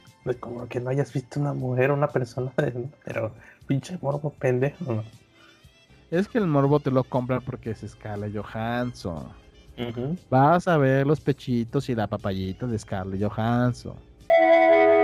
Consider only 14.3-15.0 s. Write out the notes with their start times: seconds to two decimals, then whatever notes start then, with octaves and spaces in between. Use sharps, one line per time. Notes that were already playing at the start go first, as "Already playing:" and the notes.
Already playing: E5 F#5
14.39 E4
14.67 G#4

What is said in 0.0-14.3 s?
Como que no hayas visto una mujer o una persona, pero pinche morbo pendejo, Es que el morbo te lo compran porque es Scarlett Johansson. Vas a ver los pechitos y la papayita de Scarlett Johansson.